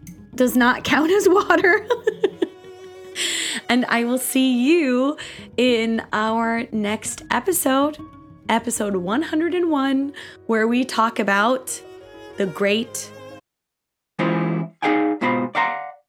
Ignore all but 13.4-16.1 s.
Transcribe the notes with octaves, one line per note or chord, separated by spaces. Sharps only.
E3 G#3 C#4 E4 F4 C5
D#4 G#4 D5 F5 G5 G#5
G#2 B2 F4 C5 B5
D5 F5 F#5 A#5 C6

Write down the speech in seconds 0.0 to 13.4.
does not count as water. and I will see you in our next episode, episode 101, where we talk about the Great